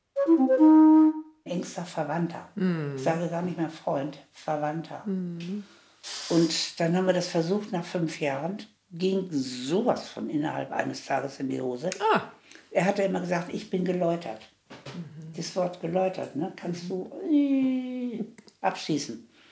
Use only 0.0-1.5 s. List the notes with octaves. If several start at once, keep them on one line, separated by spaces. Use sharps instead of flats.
C#5
E4
C4
C5
D#4